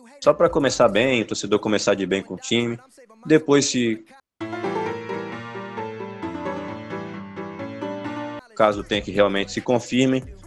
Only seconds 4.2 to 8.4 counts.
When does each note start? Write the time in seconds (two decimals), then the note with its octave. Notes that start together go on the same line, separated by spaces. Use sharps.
4.40 A2 E4
4.52 F4
4.63 E3 G3 G4
4.75 A4
4.86 A2 A#4
5.09 E3 G3 A#4
5.32 A#2
5.55 G3
5.77 A2 A4
6.00 G3
6.22 F2 E4
6.34 D4
6.45 E3 G3 C#5
6.56 D4
6.68 A2
6.90 E3 G3
7.14 G2
7.36 E3 G3
7.59 A2 C#4
7.81 G3 D4
8.04 A#2 D4
8.16 D4